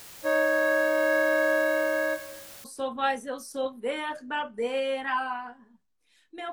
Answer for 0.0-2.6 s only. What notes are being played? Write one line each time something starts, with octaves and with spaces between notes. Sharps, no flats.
D#4 C#5